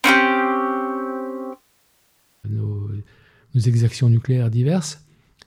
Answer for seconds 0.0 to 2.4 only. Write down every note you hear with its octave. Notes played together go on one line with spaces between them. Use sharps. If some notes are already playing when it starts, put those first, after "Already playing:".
C4 C#4 E4 G4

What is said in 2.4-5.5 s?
nos exactions nucléaires diverses